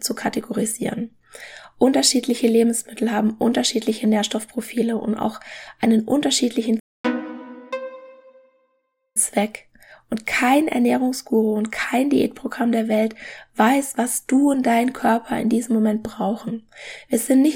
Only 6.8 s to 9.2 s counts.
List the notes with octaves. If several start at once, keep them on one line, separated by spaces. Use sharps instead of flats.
B3 C4 D#4
C5